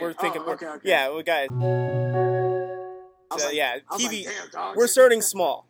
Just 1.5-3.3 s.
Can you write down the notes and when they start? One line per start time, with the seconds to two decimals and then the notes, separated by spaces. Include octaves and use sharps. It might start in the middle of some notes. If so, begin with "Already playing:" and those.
Already playing: B2
1.60 F#4 C#5
1.88 B2
2.13 F#4
2.38 F#4